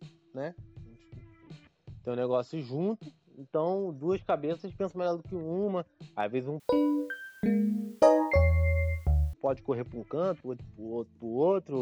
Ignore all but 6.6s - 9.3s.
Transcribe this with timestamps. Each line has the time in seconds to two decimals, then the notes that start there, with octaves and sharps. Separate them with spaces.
6.69 D4 B4
7.10 G6
7.43 G#3 A#3
8.02 D#4 B4 C#5 D#5 G#5 A#5
8.31 E2 C#5 C7
9.07 D2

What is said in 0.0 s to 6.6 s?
né? Tem um negócio junto, então duas cabeças pensam melhor do que uma. Às vezes um